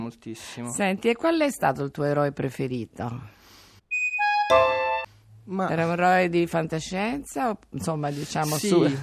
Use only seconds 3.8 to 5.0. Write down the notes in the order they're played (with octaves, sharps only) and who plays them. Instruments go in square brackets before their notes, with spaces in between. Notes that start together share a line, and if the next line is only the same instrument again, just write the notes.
[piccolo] D#7
G#5
[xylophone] C5 [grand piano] E5 C6 D6 [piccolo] A5